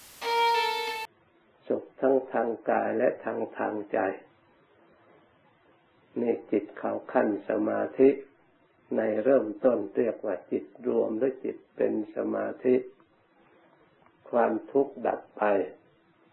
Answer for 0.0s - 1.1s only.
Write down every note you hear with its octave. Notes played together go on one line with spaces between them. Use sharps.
A#4
A4